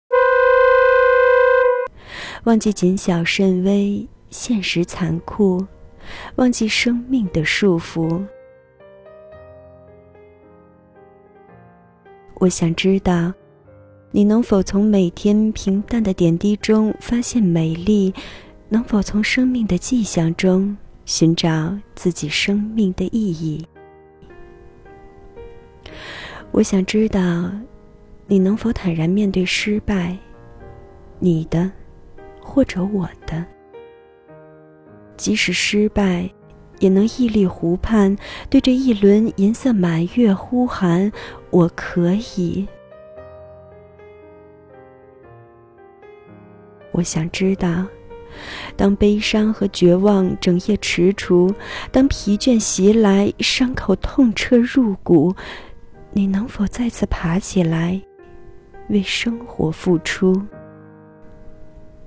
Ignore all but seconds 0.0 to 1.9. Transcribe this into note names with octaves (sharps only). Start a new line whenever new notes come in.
B4 C5